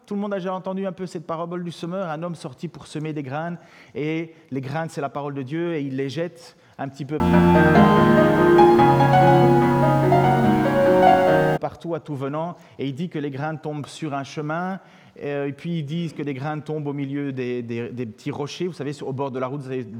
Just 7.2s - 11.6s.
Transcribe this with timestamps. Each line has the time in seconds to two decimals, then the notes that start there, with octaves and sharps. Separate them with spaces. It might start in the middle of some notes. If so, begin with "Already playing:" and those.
Already playing: F2 A#3
7.33 F2
7.55 D#3
7.75 G#3 F5
7.96 A#2
8.17 D#4
8.38 F3
8.58 A#3 G#5
8.78 C#3 G#5
9.00 C#4 G#5
9.13 F#5
9.20 F3
9.27 G#5
9.41 B3
9.62 C#3
9.82 D#4
10.03 F#3
10.12 F5
10.23 A#3 F#5
10.44 G#2
10.65 C#4
10.86 F#3
11.03 F#5
11.07 C#4 F5
11.27 D#3